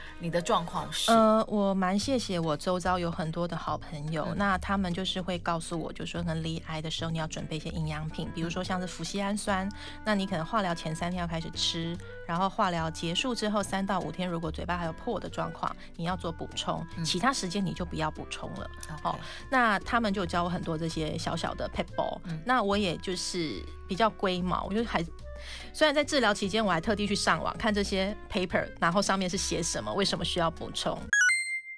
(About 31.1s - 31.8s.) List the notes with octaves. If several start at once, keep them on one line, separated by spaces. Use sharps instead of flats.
G#6
F#6
C7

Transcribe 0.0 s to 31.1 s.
你的状况是？呃，我蛮谢谢我周遭有很多的好朋友，嗯、那他们就是会告诉我，就说可能离癌的时候你要准备一些营养品，比如说像是麸醯胺酸，那你可能化疗前三天要开始吃，然后化疗结束之后三到五天，如果嘴巴还有破的状况，你要做补充，嗯、其他时间你就不要补充了。哦，那他们就教我很多这些小小的撇步，嗯、那我也就是比较龟毛，我就还。虽然在治疗期间，我还特地去上网看这些 paper，然后上面是写什么，为什么需要补充。